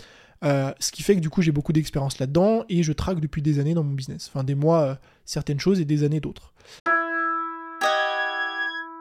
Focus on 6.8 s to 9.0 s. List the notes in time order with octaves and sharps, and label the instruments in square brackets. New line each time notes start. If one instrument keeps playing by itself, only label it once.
[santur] E4
[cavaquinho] G4 D#5 F#5 [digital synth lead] G#6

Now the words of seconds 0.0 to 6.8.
Ce qui fait que du coup j'ai beaucoup d'expérience là-dedans et je traque depuis des années dans mon business. Enfin des mois certaines choses et des années d'autres.